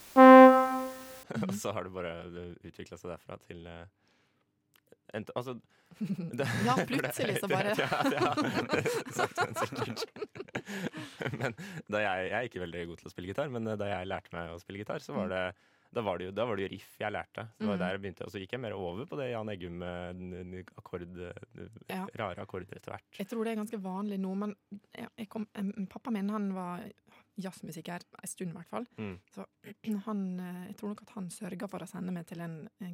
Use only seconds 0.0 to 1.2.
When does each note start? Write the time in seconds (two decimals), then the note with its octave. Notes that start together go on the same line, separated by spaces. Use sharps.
0.17 C4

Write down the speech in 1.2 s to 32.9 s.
Og så har det bare utvikla seg derfra til eh, ent, Altså det, Ja, plutselig så bare Ja, ja. Sakte, men sikkert. Men jeg, jeg er ikke veldig god til å spille gitar, men da jeg lærte meg å spille gitar, så var det Da var det jo, var det jo riff jeg lærte. Så det var mm. der jeg begynte, Og så gikk jeg mer over på det Jan Eggum med den n- akkord, eh, Ja. rare akkorder etter hvert. Jeg tror det er ganske vanlig nå, men kom, pappa min han var jazzmusiker en stund, i hvert fall. Mm. Så han, eh, jeg tror nok at han sørga for å sende meg til en, en